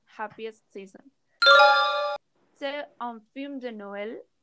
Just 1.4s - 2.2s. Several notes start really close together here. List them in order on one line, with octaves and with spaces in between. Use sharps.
F6 C#5 D6 D5 G#5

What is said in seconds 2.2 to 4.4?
C'est un film de Noël.